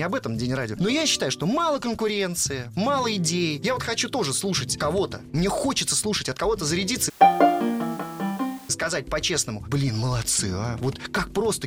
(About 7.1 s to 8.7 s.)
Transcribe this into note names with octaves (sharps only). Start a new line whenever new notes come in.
F3 G5
D4 F5
A#3
E3
E3
G3
C4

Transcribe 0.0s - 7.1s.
об этом, День радио. Но я считаю, что мало конкуренции, мало идей. Я вот хочу тоже слушать кого-то. Мне хочется слушать от кого-то зарядиться